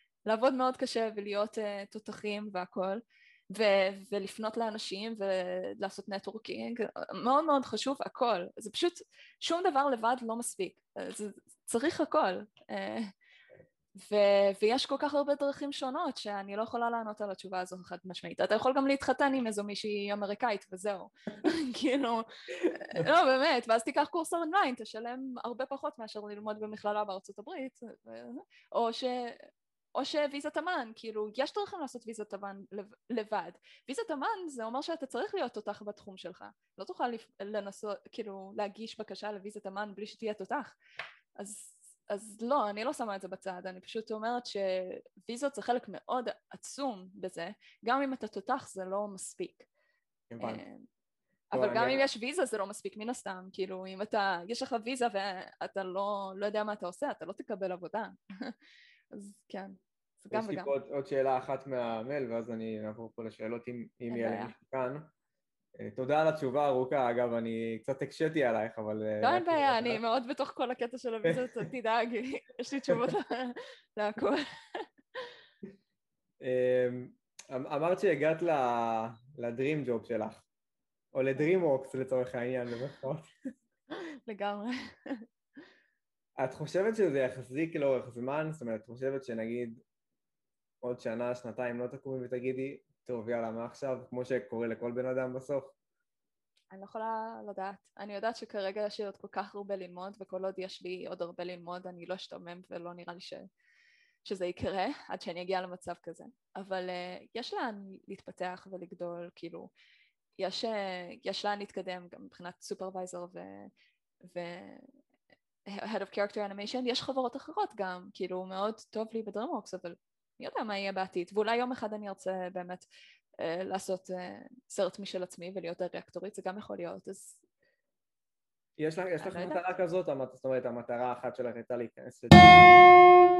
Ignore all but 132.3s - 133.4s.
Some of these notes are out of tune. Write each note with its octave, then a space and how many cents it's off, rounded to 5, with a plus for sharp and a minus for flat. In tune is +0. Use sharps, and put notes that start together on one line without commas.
F4 +45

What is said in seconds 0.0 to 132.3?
לעבוד מאוד קשה ולהיות uh, תותחים והכל ו- ולפנות לאנשים ולעשות נטוורקינג, מאוד מאוד חשוב הכל, זה פשוט שום דבר לבד לא מספיק, זה, צריך הכל. uh, ו- ויש כל כך הרבה דרכים שונות שאני לא יכולה לענות על התשובה הזו חד משמעית. אתה יכול גם להתחתן עם איזו מישהי אמריקאית וזהו. כאילו, לא באמת, ואז תיקח קורס אונליין, תשלם הרבה פחות מאשר ללמוד במכללה בארצות הברית, או ש... או שוויזת אמן, כאילו יש דרכים לעשות ויזת אמן לבד. ויזת אמן זה אומר שאתה צריך להיות תותח בתחום שלך. לא תוכל לנסות, כאילו להגיש בקשה לוויזת אמן בלי שתהיה תותח. אז, אז לא, אני לא שמה את זה בצד, אני פשוט אומרת שוויזות זה חלק מאוד עצום בזה, גם אם אתה תותח זה לא מספיק. אה, אבל גם אם יש ויזה זה לא מספיק מן הסתם, כאילו אם אתה, יש לך ויזה ואתה לא, לא יודע מה אתה עושה, אתה לא תקבל עבודה. אז כן. גם וגם. יש לי פה עוד, עוד שאלה אחת מהמייל, ואז אני אעבור פה לשאלות אם, אם יהיה לי כאן. אה, תודה על התשובה הארוכה, אגב, אני קצת הקשיתי עלייך, אבל... אה, לא, אין בעיה, אני מאוד בתוך כל הקטע של הוויזות, תדאג, יש לי תשובות להכל. אמ, אמ, אמרת שהגעת לדרים ג'וב שלך, או לדרים ווקס לצורך העניין, במירכאות. לגמרי. את חושבת שזה יחזיק לאורך זמן? זאת אומרת, את חושבת שנגיד עוד שנה, שנתיים לא תקומי ותגידי, טוב, יאללה, מה עכשיו? כמו שקורה לכל בן אדם בסוף. אני לא יכולה לדעת. אני יודעת שכרגע יש לי עוד כל כך הרבה ללמוד, וכל עוד יש לי עוד הרבה ללמוד, אני לא אשתומם ולא נראה לי ש... שזה יקרה עד שאני אגיע למצב כזה. אבל uh, יש לאן להתפתח ולגדול, כאילו, יש, uh, יש לאן להתקדם גם מבחינת supervisor ו... ו... Head of Character Animation, יש חברות אחרות גם, כאילו מאוד טוב לי ב DreamWorks, אבל מי יודע מה יהיה בעתיד, ואולי יום אחד אני ארצה באמת אה, לעשות אה, סרט משל עצמי ולהיות דירקטורית, זה גם יכול להיות, אז... יש לך, יש לך לא מטרה כזאת, זאת אומרת המטרה האחת שלך הייתה להיכנס ל